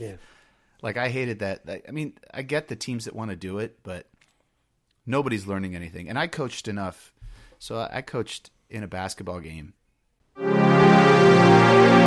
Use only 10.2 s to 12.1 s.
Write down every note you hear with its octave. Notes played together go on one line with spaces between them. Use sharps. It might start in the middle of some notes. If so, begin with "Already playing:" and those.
C#3 F3 G#3 G4
A#2 F3 A#3 C#4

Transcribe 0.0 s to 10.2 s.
Yeah. Like I hated that. that- I mean, I get the teams that want to do it, but Nobody's learning anything. And I coached enough. So I coached in a basketball game.